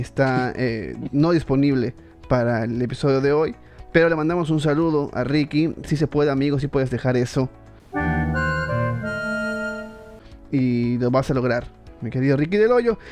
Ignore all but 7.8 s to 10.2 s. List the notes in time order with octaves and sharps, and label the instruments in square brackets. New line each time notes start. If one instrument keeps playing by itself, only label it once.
[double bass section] D#2 E3 [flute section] D4 G4 F#5
[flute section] C5 F6 F#6
[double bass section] A#2 [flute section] C5 D5
[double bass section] A3 [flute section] D#5 F6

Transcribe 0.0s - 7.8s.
está no disponible para el episodio de hoy. Pero le mandamos un saludo a Ricky. Si se puede, amigo, si puedes dejar eso.